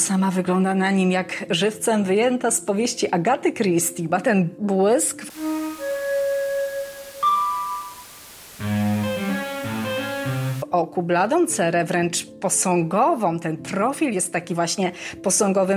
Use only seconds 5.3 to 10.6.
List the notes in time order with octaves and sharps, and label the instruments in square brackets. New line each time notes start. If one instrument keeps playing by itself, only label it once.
[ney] D#4
C#5
[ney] B5 [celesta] D6
[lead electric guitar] G#2
C5
G3
C#4
A2
C5
C#4
C3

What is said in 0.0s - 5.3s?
sama wygląda na nim jak żywcem wyjęta z powieści Agaty Christie. Ma ten błysk w